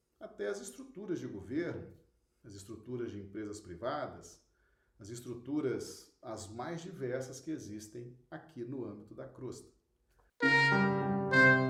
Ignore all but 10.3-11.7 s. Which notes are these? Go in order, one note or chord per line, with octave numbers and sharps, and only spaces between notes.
C#3 A#4
G3
G3
C3 C5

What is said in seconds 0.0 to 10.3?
até as estruturas de governo, as estruturas de empresas privadas, as estruturas as mais diversas que existem aqui no âmbito da crosta.